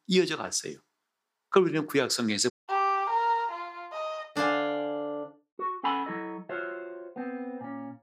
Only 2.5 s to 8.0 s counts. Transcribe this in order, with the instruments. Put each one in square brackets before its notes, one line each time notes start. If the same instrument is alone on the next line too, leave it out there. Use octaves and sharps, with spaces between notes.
[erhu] G4
A#4
F4
D#5
[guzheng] D3 D4 C5 F5 G#5
[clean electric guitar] F#4
C#4 A4 F#5 G#5 B5
F#3 E4 A4 D#5
F4 F#4 C5 C#5 E5
B3 C4
A#2 C#4